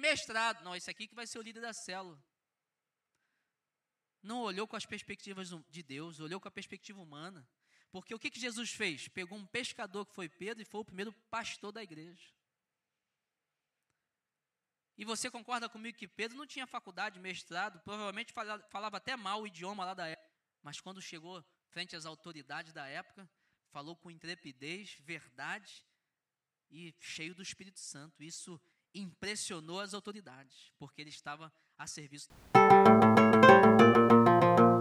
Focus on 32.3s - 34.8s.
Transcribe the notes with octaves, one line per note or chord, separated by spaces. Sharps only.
G3 A4
G3
A2
A2
A2 C#5
A2
C5
G3 C#5
A2
A#2 D5
A#2
A#2
F3
F3
A#2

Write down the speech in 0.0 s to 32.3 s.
mestrado. Não, esse aqui que vai ser o líder da célula. Não olhou com as perspectivas de Deus, olhou com a perspectiva humana. Porque o que, que Jesus fez? Pegou um pescador que foi Pedro e foi o primeiro pastor da igreja. E você concorda comigo que Pedro não tinha faculdade, mestrado, provavelmente falava, falava até mal o idioma lá da época. Mas quando chegou frente às autoridades da época, falou com intrepidez, verdade e cheio do Espírito Santo. Isso impressionou as autoridades, porque ele estava a serviço